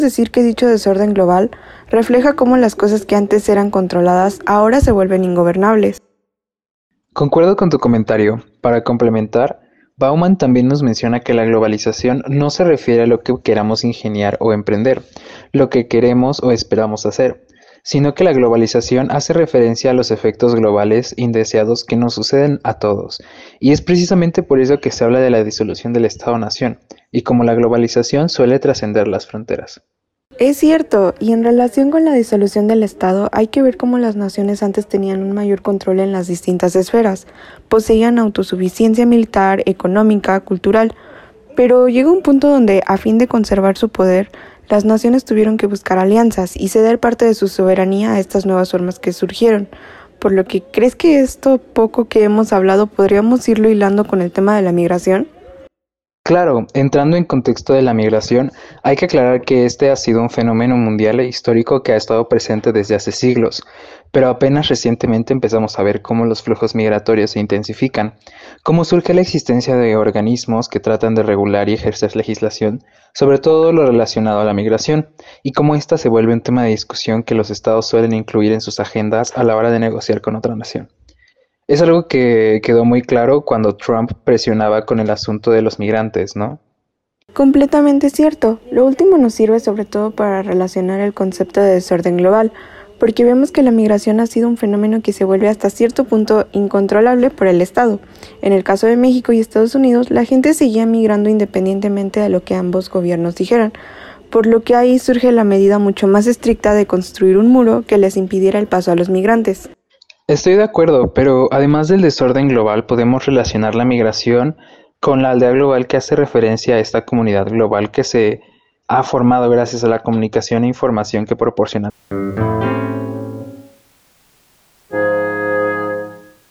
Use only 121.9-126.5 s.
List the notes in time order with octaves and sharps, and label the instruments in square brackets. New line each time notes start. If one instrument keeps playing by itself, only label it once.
[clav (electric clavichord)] G2
[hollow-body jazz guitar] F2 [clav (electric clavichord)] A2 E4
[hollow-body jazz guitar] C4 C#4 G4
[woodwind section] G#2 F3 G#4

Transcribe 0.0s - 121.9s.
decir que dicho desorden global refleja cómo las cosas que antes eran controladas ahora se vuelven ingobernables. Concuerdo con tu comentario. Para complementar, Bauman también nos menciona que la globalización no se refiere a lo que queramos ingeniar o emprender, lo que queremos o esperamos hacer, sino que la globalización hace referencia a los efectos globales indeseados que nos suceden a todos, y es precisamente por eso que se habla de la disolución del Estado-Nación, y como la globalización suele trascender las fronteras. Es cierto, y en relación con la disolución del Estado hay que ver cómo las naciones antes tenían un mayor control en las distintas esferas, poseían autosuficiencia militar, económica, cultural, pero llegó un punto donde, a fin de conservar su poder, las naciones tuvieron que buscar alianzas y ceder parte de su soberanía a estas nuevas formas que surgieron. Por lo que, ¿crees que esto poco que hemos hablado podríamos irlo hilando con el tema de la migración? Claro, entrando en contexto de la migración, hay que aclarar que este ha sido un fenómeno mundial e histórico que ha estado presente desde hace siglos, pero apenas recientemente empezamos a ver cómo los flujos migratorios se intensifican, cómo surge la existencia de organismos que tratan de regular y ejercer legislación, sobre todo lo relacionado a la migración, y cómo ésta se vuelve un tema de discusión que los estados suelen incluir en sus agendas a la hora de negociar con otra nación. Es algo que quedó muy claro cuando Trump presionaba con el asunto de los migrantes, ¿no? Completamente cierto. Lo último nos sirve sobre todo para relacionar el concepto de desorden global, porque vemos que la migración ha sido un fenómeno que se vuelve hasta cierto punto incontrolable por el Estado. En el caso de México y Estados Unidos, la gente seguía migrando independientemente de lo que ambos gobiernos dijeran, por lo que ahí surge la medida mucho más estricta de construir un muro que les impidiera el paso a los migrantes. Estoy de acuerdo, pero además del desorden global podemos relacionar la migración con la aldea global que hace referencia a esta comunidad global que se ha formado gracias a la comunicación e información que proporciona